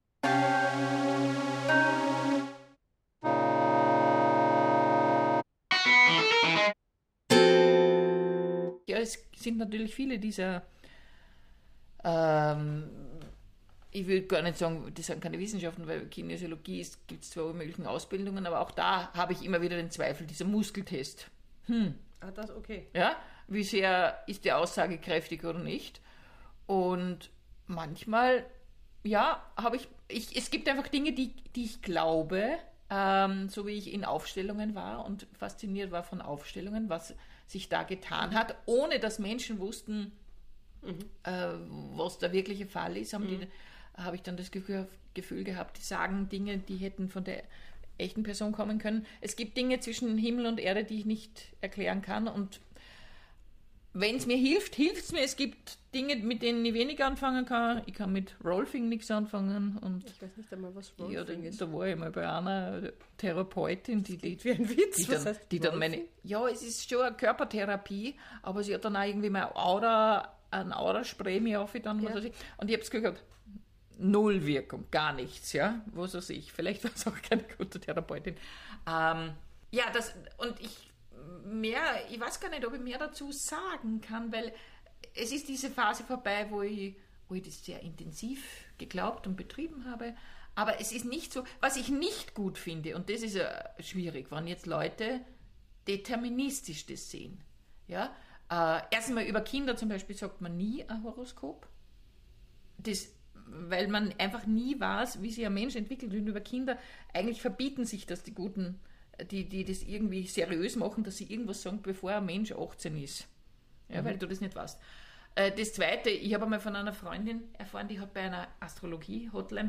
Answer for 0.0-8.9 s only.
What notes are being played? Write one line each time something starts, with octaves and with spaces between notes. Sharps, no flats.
C3 C#4 G4 F5 A5
D#4
A#2 C#3 D#4
F#4
B3
E3
A4
A#4
E3
G#3
F3 B3 C4 F#4 A4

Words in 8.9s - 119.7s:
Ja, es sind natürlich viele dieser ähm, ich will gar nicht sagen, das sind keine Wissenschaften, weil Kinesiologie gibt es zwar möglichen Ausbildungen, aber auch da habe ich immer wieder den Zweifel, dieser Muskeltest. Hm. Ah, das okay. Ja, wie sehr ist der aussagekräftig oder nicht? Und manchmal, ja, habe ich, ich, es gibt einfach Dinge, die, die ich glaube, ähm, so wie ich in Aufstellungen war und fasziniert war von Aufstellungen, was sich da getan hat, ohne dass Menschen wussten, mhm. äh, was der wirkliche Fall ist, haben mhm. die habe ich dann das Gefühl, Gefühl gehabt, die sagen Dinge, die hätten von der echten Person kommen können. Es gibt Dinge zwischen Himmel und Erde, die ich nicht erklären kann und wenn es mir hilft, hilft es mir. Es gibt Dinge, mit denen ich weniger anfangen kann. Ich kann mit Rolfing nichts anfangen. Und ich weiß nicht einmal, was Rolfing ja, ist. Da war ich mal bei einer Therapeutin, die, die, wie ein Witz, die, dann, die dann meine, ja, es ist schon eine Körpertherapie, aber sie hat dann auch irgendwie mal Aura, ein Aura-Spray mir aufgetan. Ja. Und ich habe Gefühl gehabt, null Wirkung, gar nichts, ja, was weiß ich. Vielleicht war es auch keine gute Therapeutin. Ähm, ja, das, und ich mehr, ich weiß gar nicht, ob ich mehr dazu sagen kann, weil es ist diese Phase vorbei, wo ich, wo ich das sehr intensiv geglaubt und betrieben habe. Aber es ist nicht so, was ich nicht gut finde, und das ist ja schwierig, wenn jetzt Leute deterministisch das sehen. Ja? Äh, erstmal über Kinder zum Beispiel sagt man nie ein Horoskop. Das weil man einfach nie weiß, wie sich ein Mensch entwickelt. Und über Kinder eigentlich verbieten sich das die Guten, die, die das irgendwie seriös machen, dass sie irgendwas sagen, bevor ein Mensch 18 ist. Ja, mhm. weil du das nicht weißt. Äh, das Zweite, ich habe einmal von einer Freundin erfahren, die hat bei einer Astrologie-Hotline,